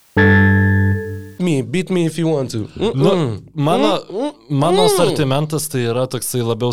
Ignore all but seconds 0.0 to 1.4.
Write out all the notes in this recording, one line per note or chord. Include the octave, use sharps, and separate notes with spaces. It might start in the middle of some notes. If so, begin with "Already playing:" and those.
G2 A4 G#6 A6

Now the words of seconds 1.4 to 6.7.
me, beat me if you want to. Mm -mm. Nu, mano, mano sortimentas tai yra toksai labiau,